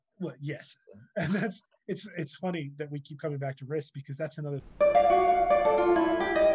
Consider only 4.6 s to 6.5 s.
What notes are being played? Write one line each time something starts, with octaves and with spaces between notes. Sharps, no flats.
D5
F5
F#4
F5
D5
A4
F4
E4
G4
D#5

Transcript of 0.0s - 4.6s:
Well, yes, and that's it's it's funny that we keep coming back to risk because that's another